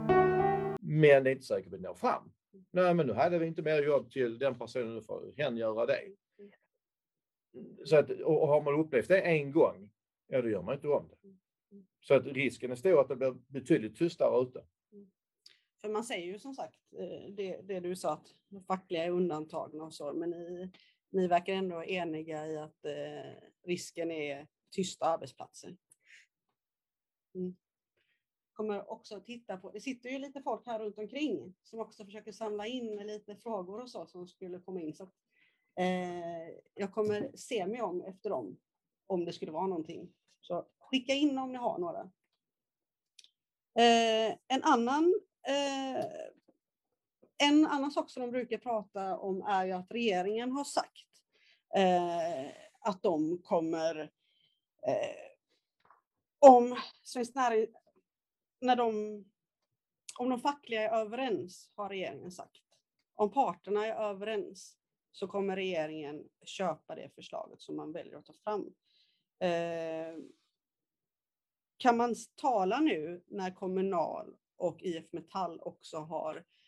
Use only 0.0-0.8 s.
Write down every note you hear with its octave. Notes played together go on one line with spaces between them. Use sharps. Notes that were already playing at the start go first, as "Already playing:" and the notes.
Already playing: D#3 A3
F#4
G4